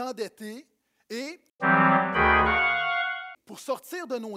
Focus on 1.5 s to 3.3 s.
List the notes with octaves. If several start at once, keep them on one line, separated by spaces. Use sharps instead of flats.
E3 F#3 G3 C4 G4
D2 D#3 F#4 G#4 G5 B5
F5 F#5 C#6